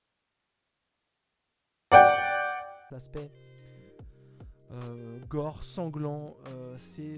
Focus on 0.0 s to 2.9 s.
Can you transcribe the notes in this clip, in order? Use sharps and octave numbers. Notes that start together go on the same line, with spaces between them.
D5 F#5 G5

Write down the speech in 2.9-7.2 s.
l'aspect euh, gore, sanglant. Euh, c'est